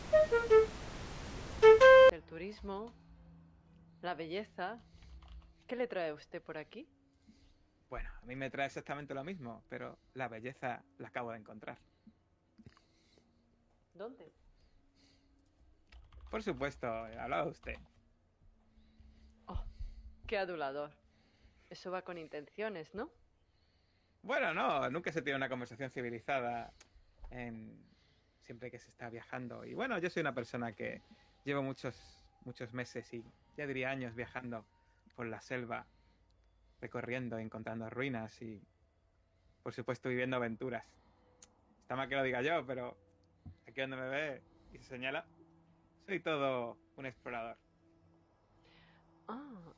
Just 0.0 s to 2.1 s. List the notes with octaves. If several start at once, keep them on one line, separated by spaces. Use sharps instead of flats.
D#5
A#4
A4
A4
C5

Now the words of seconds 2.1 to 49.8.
el turismo, la belleza. ¿Qué le trae a usted por aquí? Bueno, a mí me trae exactamente lo mismo, pero la belleza la acabo de encontrar. ¿Dónde? Por supuesto, hablaba usted. Oh, qué adulador. Eso va con intenciones, ¿no? Bueno, no, nunca se tiene una conversación civilizada en siempre que se está viajando. Y bueno, yo soy una persona que llevo muchos, muchos meses y ya diría años viajando por la selva, recorriendo, encontrando ruinas y, por supuesto, viviendo aventuras. Está mal que lo diga yo, pero aquí donde me ve y se señala, soy todo un explorador. Ah,